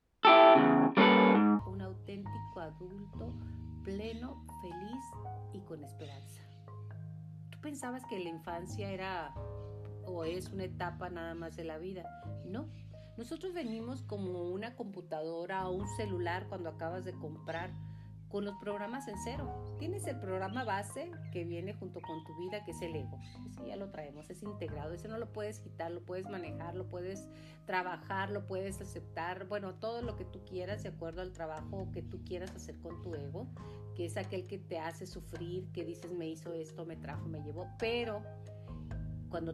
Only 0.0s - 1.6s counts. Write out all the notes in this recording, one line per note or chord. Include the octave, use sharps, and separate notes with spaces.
E4 G4 A4
E2 C#3
G3 A#3 C#4 G#4 A4 B4
G#2